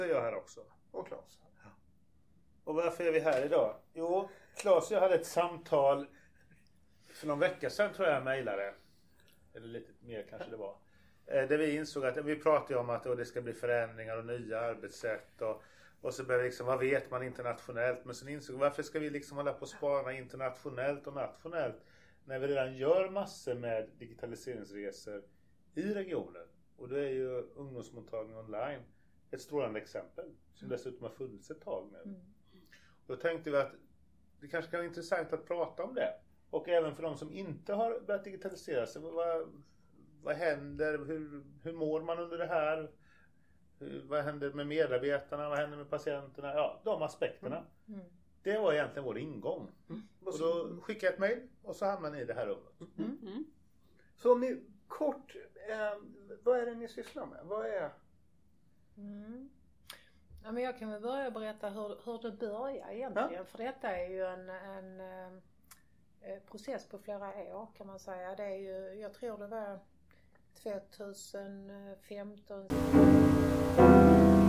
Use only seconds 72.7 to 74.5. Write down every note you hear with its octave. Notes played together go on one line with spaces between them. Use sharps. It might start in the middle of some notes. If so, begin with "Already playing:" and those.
Already playing: G1 F2 D3
G1 F2 D3
E2 C3 G3 B3 F4
E4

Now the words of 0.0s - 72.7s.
så är jag här också. Och Claes. Ja. Och varför är vi här idag? Jo, Claes och jag hade ett samtal för någon vecka sedan tror jag jag mejlade. Eller lite mer kanske det var. Eh, där vi insåg att vi pratade om att det ska bli förändringar och nya arbetssätt. Och, och så började liksom, vad vet man internationellt? Men sen insåg vi, varför ska vi liksom hålla på och spana internationellt och nationellt? När vi redan gör massor med digitaliseringsresor i regionen. Och då är ju ungdomsmottagning online ett strålande exempel. Som mm. dessutom har funnits ett tag nu. Mm. Då tänkte vi att det kanske kan vara intressant att prata om det. Och även för de som inte har börjat digitalisera sig. Vad, vad händer? Hur, hur mår man under det här? Hur, vad händer med medarbetarna? Vad händer med patienterna? Ja, de aspekterna. Mm. Mm. Det var egentligen vår ingång. Mm. Och då skickade jag ett mail och så hamnade ni i det här rummet. Mm. Mm. Så om ni kort, eh, vad är det ni sysslar med? Vad är Mm. Ja, men jag kan väl börja berätta hur, hur det börjar egentligen. Ja. För detta är ju en, en eh, eh process på flera år kan man säga. Det är ju, jag tror det var 2015,